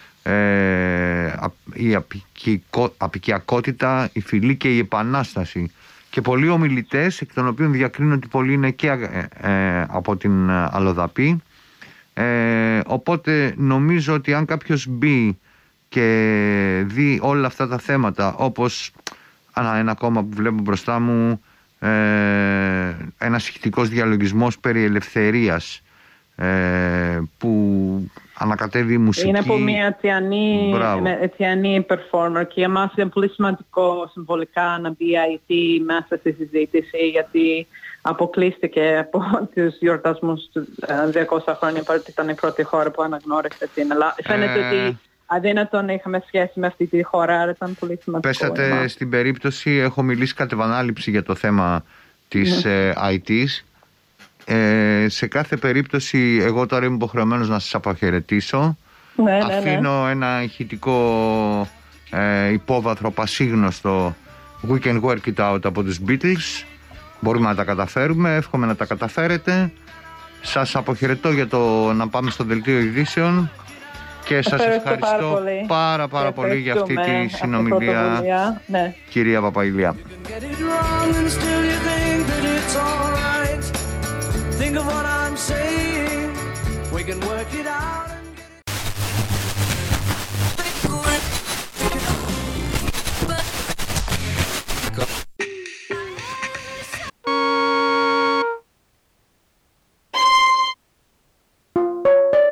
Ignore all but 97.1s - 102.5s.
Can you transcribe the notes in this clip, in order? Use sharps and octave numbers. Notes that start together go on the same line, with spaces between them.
C#4 A#4 C#6
C6
F4
C#5
D5